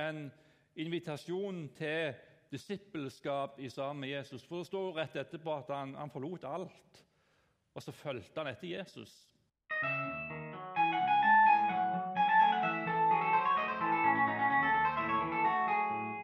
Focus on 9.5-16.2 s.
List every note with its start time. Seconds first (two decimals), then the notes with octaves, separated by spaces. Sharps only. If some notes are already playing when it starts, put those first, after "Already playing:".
9.71 D#5
9.82 C#3 E5
10.07 D#2
10.30 D#3
10.53 F#3
10.76 E3 G#5
10.93 F#5
11.00 C#2
11.08 G#5
11.23 G#3 A5
11.46 A2 G#5
11.69 F#3 F#5
11.94 F#3
12.16 F#3 G#5
12.29 A5
12.40 A3 G#5
12.52 F#5
12.63 E3 E5
12.86 E3 A4
13.11 F#3 G#4
13.21 A4
13.33 F#3 C5
13.45 C#5
13.57 A3 D#5
13.68 C5
13.81 E3 A4
13.92 A4
14.04 A2 C#4
14.15 C#4
14.27 F#3 D#4
14.39 C#4
14.50 D#2 C#4
14.63 A4
14.74 D#2 A4
14.85 C5
14.97 A2 E5
15.09 C#5
15.21 E3
15.32 A4
15.44 A3 F#4
15.67 F#3 G#4
15.90 A2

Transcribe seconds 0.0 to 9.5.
en invitasjon til disippelskap i sammen med Jesus. For Det står rett etterpå at han, han forlot alt, og så fulgte han etter Jesus.